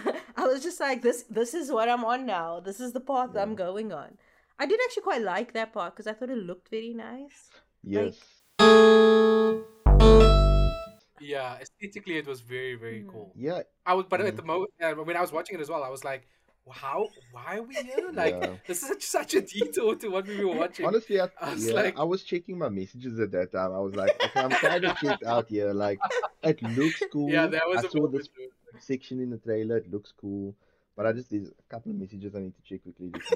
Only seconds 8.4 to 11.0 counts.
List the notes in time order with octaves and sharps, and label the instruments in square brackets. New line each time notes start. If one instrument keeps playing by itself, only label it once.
[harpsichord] A3 G#4
[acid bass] G1
[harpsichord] A3
E5